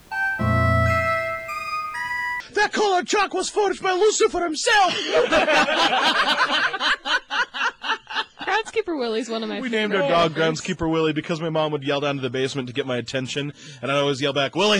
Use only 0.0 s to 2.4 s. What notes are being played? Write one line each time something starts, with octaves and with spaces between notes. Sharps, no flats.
G5 A5
F2 A#2 F3 G#3 A3 E5
E6 G6 C7 D#7 E7
D#6 D7 D#7
B5 G#6 A#6